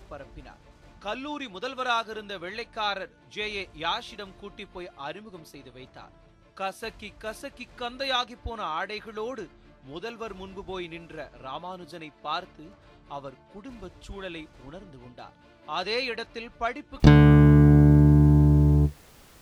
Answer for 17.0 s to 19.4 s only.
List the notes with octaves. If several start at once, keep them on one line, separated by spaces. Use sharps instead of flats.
D2 D3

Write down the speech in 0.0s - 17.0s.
பரப்பினார். கல்லூரி முதல்வராக இருந்த வெள்ளைக்காரர் ஜே. ஏ. யாஷிடம் கூட்டி போய் அறிமுகம் செய்து வைத்தார். கசக்கி கசக்கி கந்தையாகி போன ஆடைகளோடு முதல்வர் முன்பு போய் நின்ற ராமானுஜனை பார்த்து அவர் குடும்பச் சூழலை உணர்ந்து கொண்டார். அதே இடத்தில் படிப்பு